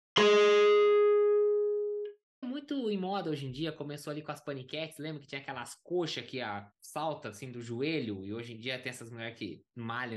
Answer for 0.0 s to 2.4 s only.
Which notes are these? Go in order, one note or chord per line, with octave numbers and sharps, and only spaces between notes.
G#4 C6